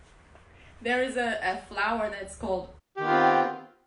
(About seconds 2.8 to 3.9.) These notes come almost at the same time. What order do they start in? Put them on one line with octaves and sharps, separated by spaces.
G4 D#3 B3 F4 C4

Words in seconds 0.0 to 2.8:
there is a, a flower that's called